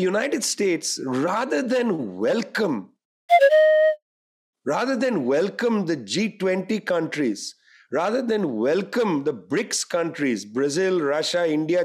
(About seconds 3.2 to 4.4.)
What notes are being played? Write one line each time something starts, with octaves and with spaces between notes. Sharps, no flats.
F5
C#5
D#5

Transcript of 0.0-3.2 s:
United States, rather than welcome,